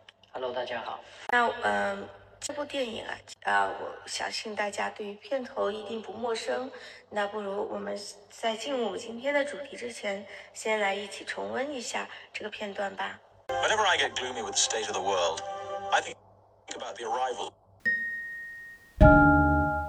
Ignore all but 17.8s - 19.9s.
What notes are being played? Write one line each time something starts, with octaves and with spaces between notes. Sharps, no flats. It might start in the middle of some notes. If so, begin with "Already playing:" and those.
A#6
D#2 D3 D#5 G#5 F6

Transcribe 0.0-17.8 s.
Hello，大家好。那嗯，这部电影啊，啊，我相信大家对于片头一定不陌生。那不如我们在进入今天的主题之前，先来一起重温一下这个片段吧。Whenever I get gloomy with the state of the world, I think. About the arrival